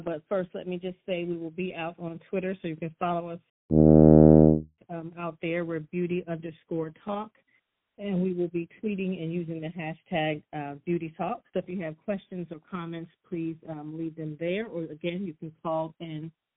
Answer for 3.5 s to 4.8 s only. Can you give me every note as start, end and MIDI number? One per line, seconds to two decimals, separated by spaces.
3.71 4.53 39